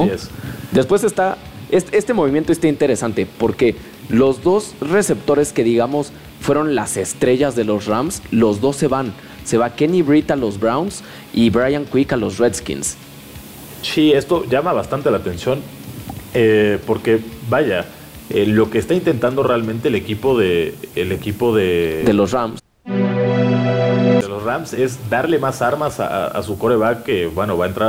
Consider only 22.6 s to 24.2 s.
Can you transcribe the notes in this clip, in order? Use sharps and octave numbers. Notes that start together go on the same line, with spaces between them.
B2 G3 B3
E5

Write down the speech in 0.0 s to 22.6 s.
Así es. Después está, este, este, movimiento está interesante porque los dos receptores que digamos fueron las estrellas de los Rams, los dos se van. Se va Kenny Britt a los Browns y Brian Quick a los Redskins. Sí, esto llama bastante la atención eh, porque, vaya, eh, lo que está intentando realmente el equipo de el equipo de, de los Rams.